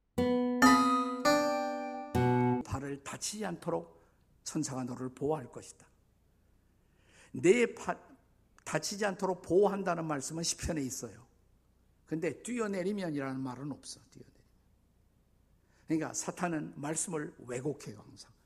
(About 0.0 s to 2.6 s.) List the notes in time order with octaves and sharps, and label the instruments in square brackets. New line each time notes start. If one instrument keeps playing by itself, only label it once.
[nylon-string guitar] B3
[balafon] C4 [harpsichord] F5 B5 [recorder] D#6
[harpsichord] D4 [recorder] G5
[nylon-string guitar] B2 [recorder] F#5